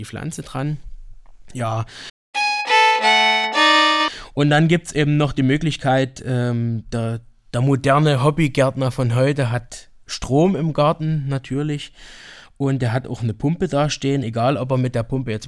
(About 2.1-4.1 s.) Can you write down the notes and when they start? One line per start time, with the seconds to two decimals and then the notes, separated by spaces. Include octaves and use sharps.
2.35 G#5
2.67 A4 B4
3.01 A3 F#5
3.54 D#4 D5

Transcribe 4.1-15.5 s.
und dann gibt es eben noch die Möglichkeit, ähm, der, der moderne Hobbygärtner von heute hat Strom im Garten natürlich. und der hat auch eine Pumpe da stehen, egal ob er mit der Pumpe jetzt